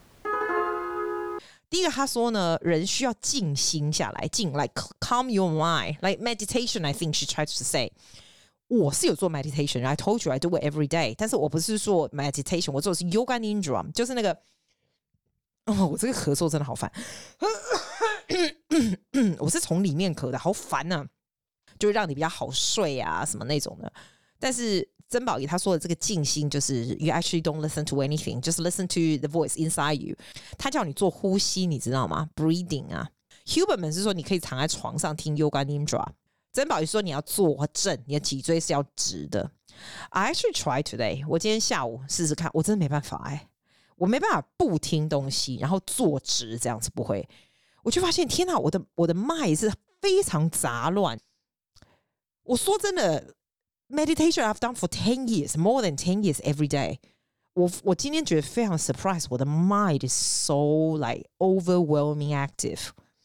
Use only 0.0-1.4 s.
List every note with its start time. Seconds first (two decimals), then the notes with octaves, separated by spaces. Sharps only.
0.25 G#4
0.33 B4
0.41 G#4
0.49 F4
0.57 F5